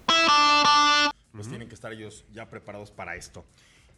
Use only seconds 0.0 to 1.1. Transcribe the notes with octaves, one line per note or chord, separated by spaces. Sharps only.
E4
D4
D4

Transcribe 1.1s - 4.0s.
pues tienen que estar ellos ya preparados para esto.